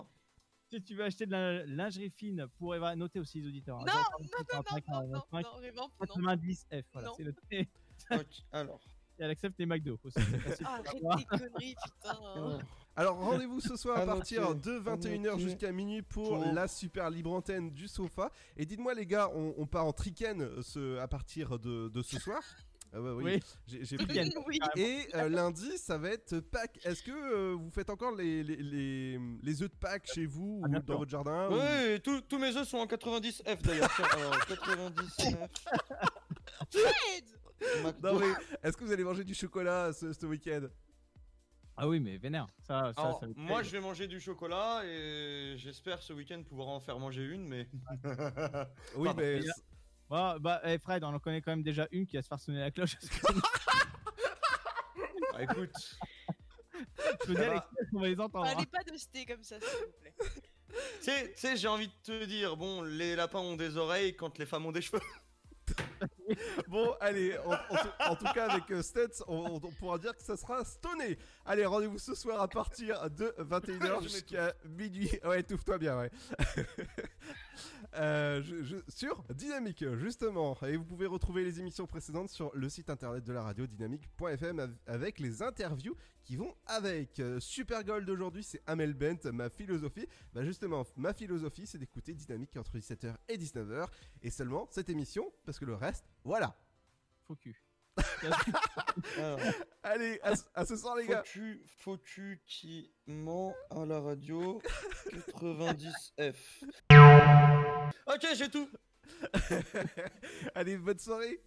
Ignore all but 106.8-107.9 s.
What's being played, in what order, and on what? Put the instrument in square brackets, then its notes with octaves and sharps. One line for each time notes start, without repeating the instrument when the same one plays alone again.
[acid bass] D3